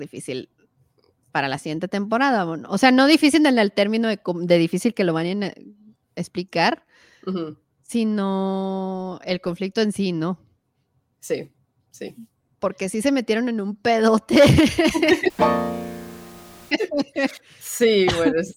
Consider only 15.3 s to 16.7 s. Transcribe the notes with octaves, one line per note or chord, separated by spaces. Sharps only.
F2 A#3 D5 D#5 A5 C#6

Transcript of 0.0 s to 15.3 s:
difícil. para la siguiente temporada. O sea, no difícil en el término de, difícil que lo vayan a explicar, sino el conflicto en sí, ¿no? Sí, sí. Porque sí se metieron en un pedote.